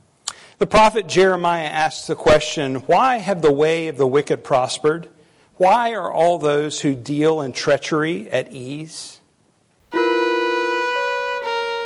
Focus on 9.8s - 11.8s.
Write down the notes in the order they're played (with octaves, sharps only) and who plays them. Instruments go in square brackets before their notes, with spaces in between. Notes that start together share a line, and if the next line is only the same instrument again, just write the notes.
[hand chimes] E4 F4 A#4 [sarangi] B4
[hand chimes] C#5
[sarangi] A#4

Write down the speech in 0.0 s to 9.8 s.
The prophet Jeremiah asks the question, why have the way of the wicked prospered? Why are all those who deal in treachery at ease?